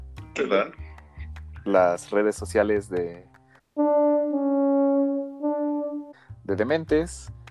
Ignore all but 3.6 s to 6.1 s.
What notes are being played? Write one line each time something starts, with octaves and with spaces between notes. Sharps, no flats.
D4
C#4
D4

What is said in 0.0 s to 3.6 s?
¿Verdad? las redes sociales de,